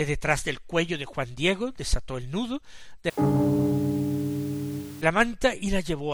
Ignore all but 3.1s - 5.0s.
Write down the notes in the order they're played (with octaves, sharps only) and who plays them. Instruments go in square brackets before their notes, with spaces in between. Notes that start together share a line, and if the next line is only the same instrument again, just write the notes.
[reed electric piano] C2 G2 C#3 D4 G#4